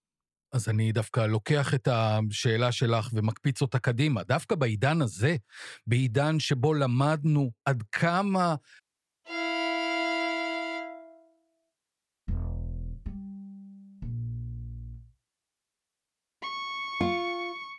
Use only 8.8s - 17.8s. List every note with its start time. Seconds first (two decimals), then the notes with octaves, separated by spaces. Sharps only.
9.28 E4 F5
12.28 E1
13.06 G3
14.02 A#1
16.43 C#6
17.01 F4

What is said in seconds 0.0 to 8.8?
אז אני דווקא לוקח את השאלה שלך ומקפיץ אותה קדימה. דווקא בעידן הזה, בעידן שבו למדנו עד כמה